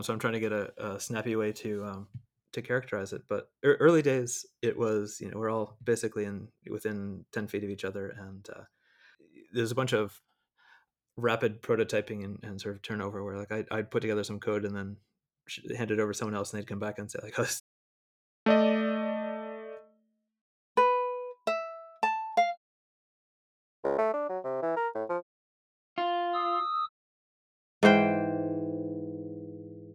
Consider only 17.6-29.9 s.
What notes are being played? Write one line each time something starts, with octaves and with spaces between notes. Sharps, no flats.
A3 D5 D#5
B4
E5
A5
F5
C#2
A3
D4
F#3
C3
E3
A#4
A2
F3
F4
D#6 E6
G#2 E3 C5 G5